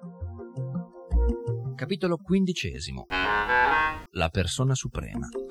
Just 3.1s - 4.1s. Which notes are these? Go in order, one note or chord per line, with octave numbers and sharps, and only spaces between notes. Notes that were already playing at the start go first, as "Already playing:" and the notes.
F#2
G#2
B2
C#3
D#3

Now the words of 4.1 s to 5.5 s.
La persona suprema.